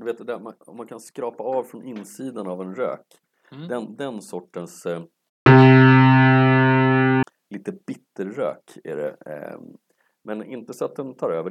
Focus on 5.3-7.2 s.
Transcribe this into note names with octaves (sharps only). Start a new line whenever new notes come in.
C3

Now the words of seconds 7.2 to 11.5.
lite bitterrök är det. Eh, men inte så att den tar över.